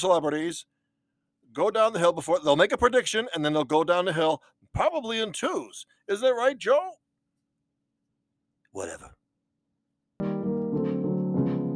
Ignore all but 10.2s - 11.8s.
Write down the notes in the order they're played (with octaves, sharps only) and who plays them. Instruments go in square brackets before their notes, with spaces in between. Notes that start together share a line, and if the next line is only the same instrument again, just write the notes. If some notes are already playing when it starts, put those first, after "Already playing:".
Already playing: [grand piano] D#3 G3 A#3
D#3 G3 A#3
D3 F#3 A3 C4
D3 F#3 A3 C4
C#3 F3 G#3 B3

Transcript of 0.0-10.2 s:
celebrities go down the hill before they'll make a prediction, and then they'll go down the hill, probably in twos. Isn't that right, Joe? Whatever.